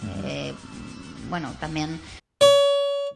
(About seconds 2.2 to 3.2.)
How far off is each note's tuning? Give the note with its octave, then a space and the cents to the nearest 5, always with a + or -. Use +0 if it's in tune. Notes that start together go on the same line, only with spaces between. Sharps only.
C#5 +30